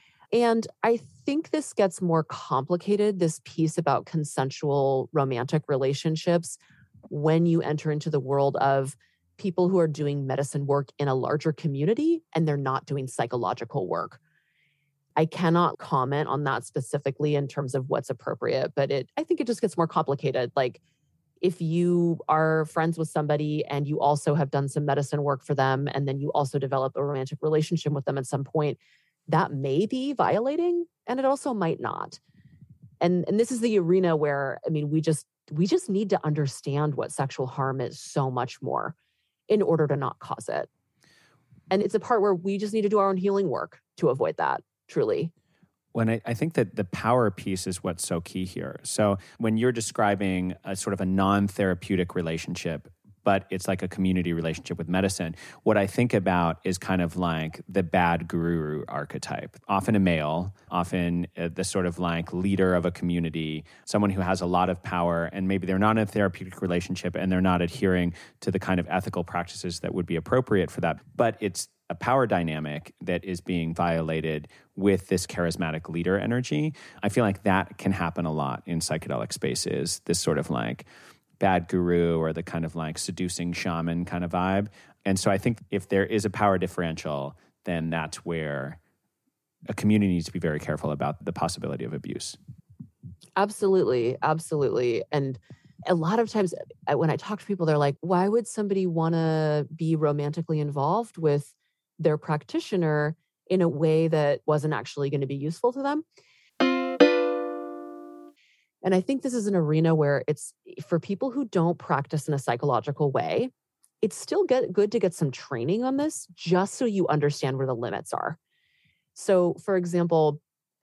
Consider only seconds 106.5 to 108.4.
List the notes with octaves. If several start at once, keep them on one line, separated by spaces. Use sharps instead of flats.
C4 F4
D4 F4 B4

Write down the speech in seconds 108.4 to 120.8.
And I think this is an arena where it's for people who don't practice in a psychological way, it's still get, good to get some training on this just so you understand where the limits are. So, for example,